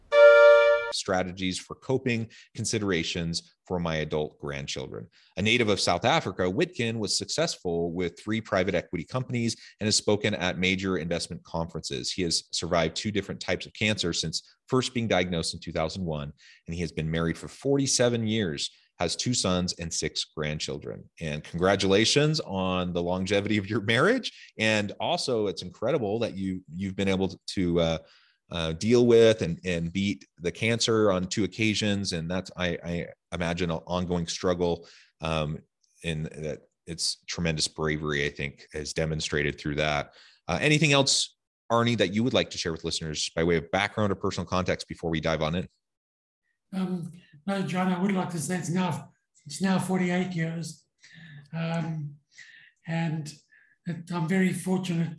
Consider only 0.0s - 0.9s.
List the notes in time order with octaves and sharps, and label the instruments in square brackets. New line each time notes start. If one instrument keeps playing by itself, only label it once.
[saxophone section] A#4 D5